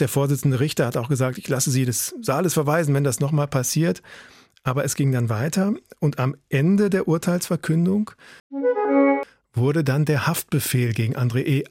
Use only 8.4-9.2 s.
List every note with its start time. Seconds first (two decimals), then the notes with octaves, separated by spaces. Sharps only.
8.51 C#4
8.63 B4
8.75 G#4
8.87 C#4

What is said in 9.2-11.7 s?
wurde dann der Haftbefehl gegen André E.